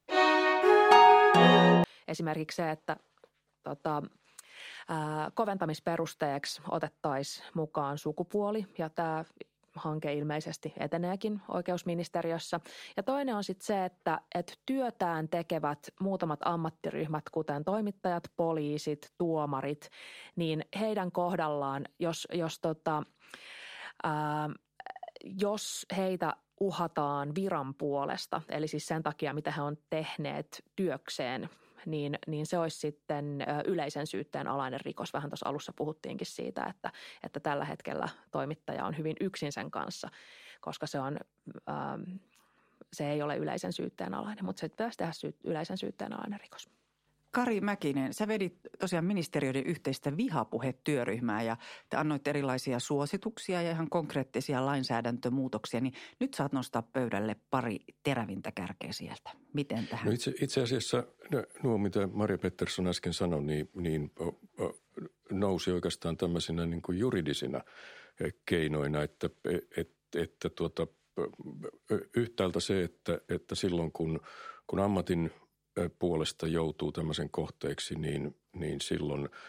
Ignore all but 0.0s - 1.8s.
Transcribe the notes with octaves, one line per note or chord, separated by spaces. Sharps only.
D#4 F#4 D#5
F#4 G#4 G#5
F#5 A#5 D#6
F3 B3 C#5 D#5 A#5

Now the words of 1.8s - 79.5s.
esimerkiksi se, että tota, ää, koventamisperusteeksi otettaisiin mukaan sukupuoli ja tämä hanke ilmeisesti eteneekin oikeusministeriössä. Ja toinen on sitten se, että, että työtään tekevät muutamat ammattiryhmät, kuten toimittajat, poliisit, tuomarit, niin heidän kohdallaan, jos, jos, tota, ää, jos heitä uhataan viran puolesta, eli siis sen takia, mitä he on tehneet työkseen– niin, niin se olisi sitten yleisen syytteen alainen rikos. Vähän tuossa alussa puhuttiinkin siitä, että, että tällä hetkellä toimittaja on hyvin yksin sen kanssa, koska se on... Ähm, se ei ole yleisen syytteen alainen, mutta se pitäisi tehdä yleisen syytteen alainen rikos. Kari Mäkinen, sä vedit tosiaan ministeriöiden yhteistä vihapuhetyöryhmää ja te annoitte erilaisia suosituksia ja ihan konkreettisia lainsäädäntömuutoksia. Niin nyt saat nostaa pöydälle pari terävintä kärkeä sieltä. Miten tähän? No itse, itse asiassa nuo, mitä Maria Pettersson äsken sanoi, niin, niin nousi oikeastaan tämmöisinä niin kuin juridisina e, keinoina, että, että, että tuota, yhtäältä se, että, että silloin kun, kun ammatin– puolesta joutuu tämmöisen kohteeksi, niin, niin silloin